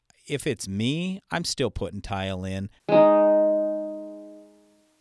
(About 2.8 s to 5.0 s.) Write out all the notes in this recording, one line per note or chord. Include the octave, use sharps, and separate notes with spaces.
G#3 D#4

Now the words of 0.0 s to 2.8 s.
if it's me, I'm still putting tile in.